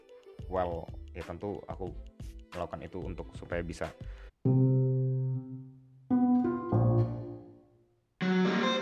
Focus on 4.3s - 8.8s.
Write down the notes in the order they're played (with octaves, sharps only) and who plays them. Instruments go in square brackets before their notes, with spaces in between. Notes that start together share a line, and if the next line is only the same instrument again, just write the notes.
[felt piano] C3
B3
F4
A#1
[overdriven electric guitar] F#3
G3 A#3
C5